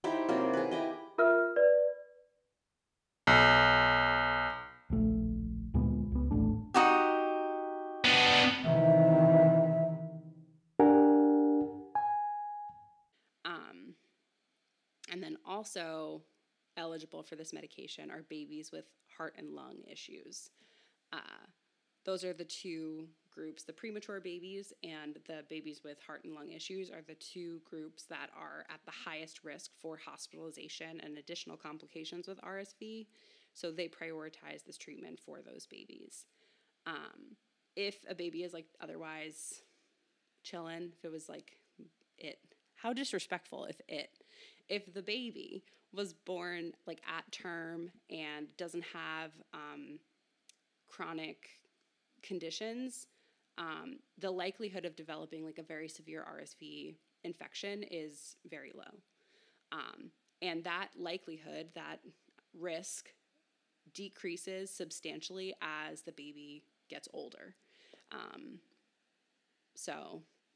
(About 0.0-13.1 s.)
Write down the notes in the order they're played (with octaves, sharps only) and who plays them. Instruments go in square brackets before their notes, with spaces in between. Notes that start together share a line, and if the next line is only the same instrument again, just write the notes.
[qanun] D#4 E4 G4 C5
C3 F#3 A#3
G#4 B4
E4 G4 D#5
[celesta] F4 A#4 E5 F6
B4 D5
[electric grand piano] B1
[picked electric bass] D1 A#1 A3
D2 A#2 G#3 B3
C#2 B3
D#1 A1 A3 D4
[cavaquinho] D#4 F#4 G4
[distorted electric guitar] B3 D4
[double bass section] C3 D#3 E3 [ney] E5
[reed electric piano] D4 G4 A#4 F#5 G#5
G#5